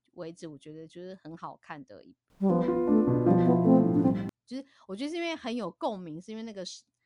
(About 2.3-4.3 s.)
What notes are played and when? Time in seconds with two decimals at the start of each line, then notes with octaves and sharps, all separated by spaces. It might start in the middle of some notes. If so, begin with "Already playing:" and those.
2.40 G3
2.50 F3 B3
2.68 F4
2.87 A3 D4
3.07 B2
3.26 F3 G3
3.45 B3 E4
3.65 A3 C4
3.84 A2
3.94 D4
4.03 G3 C4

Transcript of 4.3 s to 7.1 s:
就是我觉得是因为很有共鸣，是因为那个时